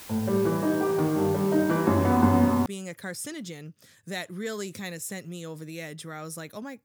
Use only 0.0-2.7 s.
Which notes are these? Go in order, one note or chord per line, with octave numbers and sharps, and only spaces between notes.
A2
G3
E3
D#4
G4
D#3
G2
G3
D#4
E3
F#2
B3
F#2
B2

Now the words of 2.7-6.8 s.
being a carcinogen that really kind of sent me over the edge where i was like oh my